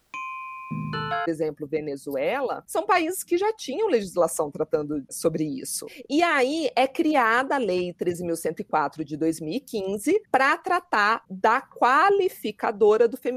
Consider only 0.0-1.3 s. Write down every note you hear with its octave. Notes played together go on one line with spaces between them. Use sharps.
C6 D7 D#7
D#2 G#2 B2
A4 F#6 F#7
F5 C#6 E6 G#6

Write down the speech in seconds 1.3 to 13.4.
exemplo, Venezuela, são países que já tinham legislação tratando sobre isso. E aí é criada a Lei 13.104 de 2015 para tratar da qualificadora do feminicídio